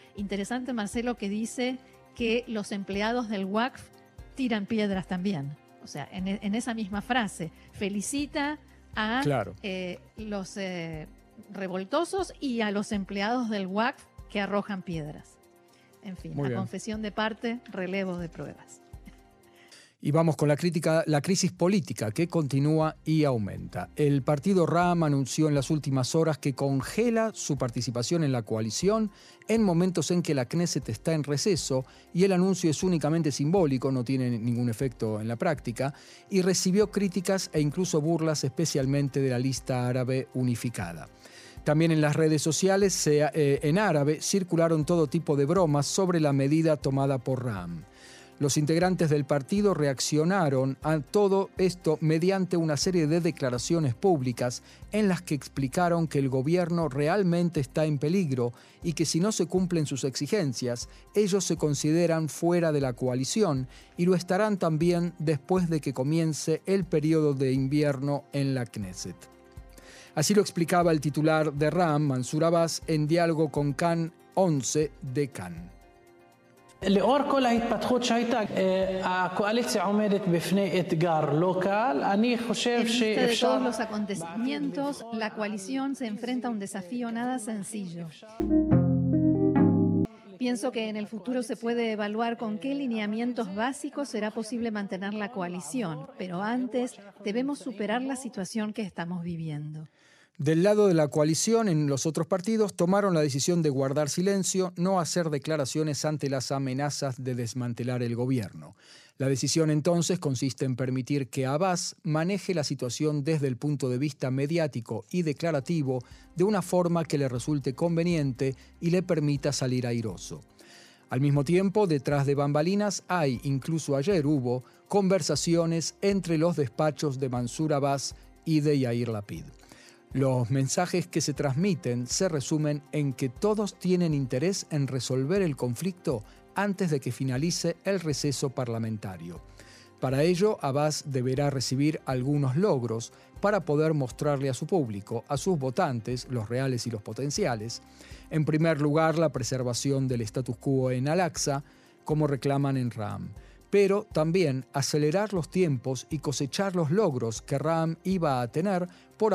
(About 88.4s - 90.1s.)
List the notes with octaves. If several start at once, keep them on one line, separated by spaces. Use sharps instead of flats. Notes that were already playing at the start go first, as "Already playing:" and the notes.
Already playing: A#1 A#2 G#3 D#4 F4
D#4
F2 C3 F3 C4
D#4
G4
G#2 F3 A#3 C#4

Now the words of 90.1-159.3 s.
Pienso que en el futuro se puede evaluar con qué lineamientos básicos será posible mantener la coalición, pero antes debemos superar la situación que estamos viviendo. Del lado de la coalición, en los otros partidos, tomaron la decisión de guardar silencio, no hacer declaraciones ante las amenazas de desmantelar el gobierno. La decisión entonces consiste en permitir que Abbas maneje la situación desde el punto de vista mediático y declarativo de una forma que le resulte conveniente y le permita salir airoso. Al mismo tiempo, detrás de bambalinas hay, incluso ayer hubo, conversaciones entre los despachos de Mansur Abbas y de Yair Lapid. Los mensajes que se transmiten se resumen en que todos tienen interés en resolver el conflicto antes de que finalice el receso parlamentario. Para ello, Abbas deberá recibir algunos logros para poder mostrarle a su público, a sus votantes, los reales y los potenciales, en primer lugar la preservación del status quo en Al-Aqsa, como reclaman en RAM pero también acelerar los tiempos y cosechar los logros que Ram iba a tener por